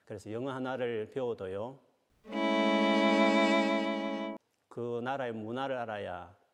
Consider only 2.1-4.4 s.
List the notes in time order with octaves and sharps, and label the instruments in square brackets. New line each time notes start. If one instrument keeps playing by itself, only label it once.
[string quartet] G#3 A3 C#4 E4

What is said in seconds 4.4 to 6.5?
그 나라의 문화를 알아야